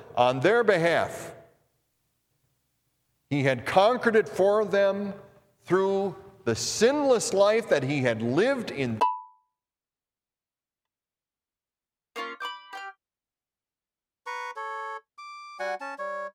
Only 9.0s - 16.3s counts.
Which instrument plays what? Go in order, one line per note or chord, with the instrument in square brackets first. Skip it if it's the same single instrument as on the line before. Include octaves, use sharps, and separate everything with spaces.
[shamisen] A5 B5
[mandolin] A#3 C#4 F4 C#6
B5 C6 D6 G6
G4 G5 F6
[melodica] B4 A#5 C#6
A4 C#5
D6
G3 F#4 F#5 G#5
C#4 A5
G3 C#5